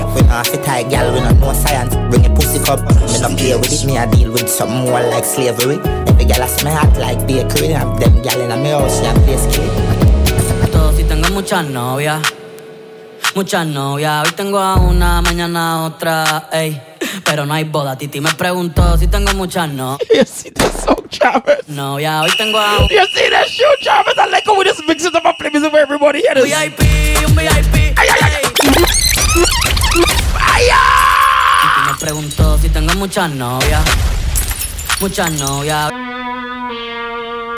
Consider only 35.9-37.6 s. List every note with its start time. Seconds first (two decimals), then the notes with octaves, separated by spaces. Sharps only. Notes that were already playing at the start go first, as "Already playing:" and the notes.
Already playing: B3
36.69 A#3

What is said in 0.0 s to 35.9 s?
We not fit tight, girl, we not know science. Bring a pussy cup, me not play with it. Me I deal with something more like slavery. Every girl I hot like bakery. Have them girl in my house, she a play skilly. Todo si tengo muchas novias, muchas novias. Hoy tengo a una, mañana a otra, ey. Pero no hay boda. Titi me preguntó si tengo muchas no. You see the song, Travis? No, ya hoy tengo a. You see that show, Travis? I like how we just mix it up and play music for everybody. Here. VIP, un VIP. Ay, ay, ay. Ay, Titi me preguntó si tengo muchas novias. Muchas novias,